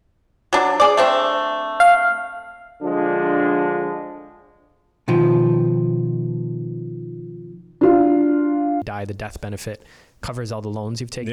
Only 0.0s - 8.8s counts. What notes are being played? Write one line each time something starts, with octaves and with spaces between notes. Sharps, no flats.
F#3 D4
G#4 D5
A3 C4 D4
F5
D3 F3 G#3 D4
B2 D#3 F3
D4 F4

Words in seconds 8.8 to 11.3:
die, the death benefit covers all the loans you've taken